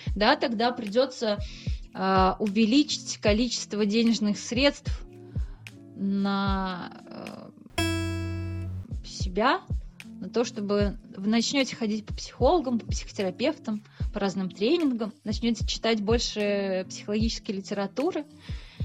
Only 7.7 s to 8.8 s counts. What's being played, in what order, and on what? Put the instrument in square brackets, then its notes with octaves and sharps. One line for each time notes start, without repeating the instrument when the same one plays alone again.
[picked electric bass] F#2 [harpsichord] E4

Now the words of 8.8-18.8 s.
себя, на то, чтобы вы начнете ходить по психологам, по психотерапевтам, по разным тренингам, начнете читать больше психологической литературы,